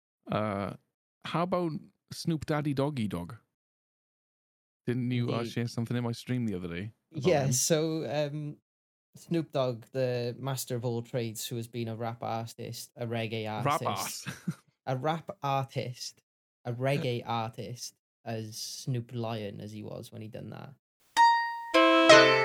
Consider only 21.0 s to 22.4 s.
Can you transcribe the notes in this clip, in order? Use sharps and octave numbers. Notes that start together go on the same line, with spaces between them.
A#5
C4 E4
C3 A4 D#5 C6 F#6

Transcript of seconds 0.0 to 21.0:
uh, how about Snoop Daddy Doggy Dog? Didn't you uh, share something in my stream the other day? Yeah, him? so um, Snoop Dogg, the master of all trades, who has been a rap artist, a reggae Rap artist, ass. a rap artist, a reggae artist, as Snoop Lion as he was when he done that.